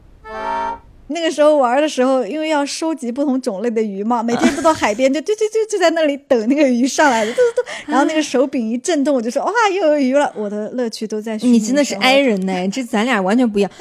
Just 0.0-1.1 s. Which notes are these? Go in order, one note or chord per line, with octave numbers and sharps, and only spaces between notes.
A3 C#4 G4 A4 A#4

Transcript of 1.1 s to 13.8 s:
那个时候玩的时候，因为要收集不同种类的鱼嘛，每天都到海边，就就就就就在那里等那个鱼上来的，然后那个手柄一震动，我就说哇，又有鱼了。我的乐趣都在你真的是 i 人呢，这咱俩完全不一样。